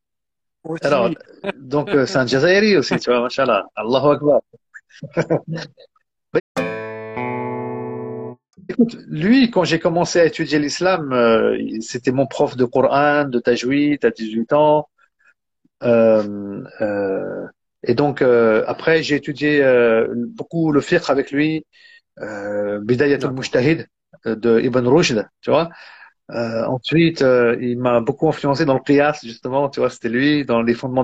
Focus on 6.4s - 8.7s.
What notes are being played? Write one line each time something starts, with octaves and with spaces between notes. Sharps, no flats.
A2 A3 C4
B2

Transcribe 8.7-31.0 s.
écoute, lui, quand j'ai commencé à étudier l'islam, euh, c'était mon prof de Coran, de Tajwid à 18 ans. Euh, euh, et donc, après, j'ai étudié beaucoup le fiqh avec lui, euh, Bidayat D'accord. al-Mujtahid euh, de Ibn Rushd, tu vois. Euh, ensuite, euh, il m'a beaucoup influencé dans le qiyas, justement, tu vois, c'était lui, dans les fondements